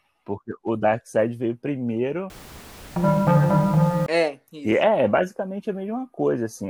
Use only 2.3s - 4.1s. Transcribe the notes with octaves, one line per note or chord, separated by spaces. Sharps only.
F3
D#3 G3
D3 F3
F3
D#3 G3
D#3 F3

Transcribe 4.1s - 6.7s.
É, isso. E é, basicamente a mesma coisa, assim.